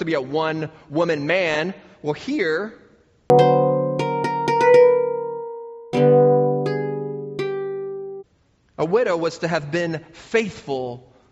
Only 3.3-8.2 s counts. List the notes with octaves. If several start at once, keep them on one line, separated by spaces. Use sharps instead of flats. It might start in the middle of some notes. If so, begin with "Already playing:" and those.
Already playing: D3 F#3 B3
C5
A#4
A#4
A#4
B4
A#4
D3 G3 B3
G#4
G4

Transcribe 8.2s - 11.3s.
a widow was to have been faithful